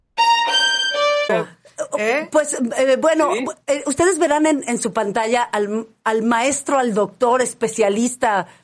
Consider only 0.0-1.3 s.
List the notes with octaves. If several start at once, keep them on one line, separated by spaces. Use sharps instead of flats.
A#5
G6
D5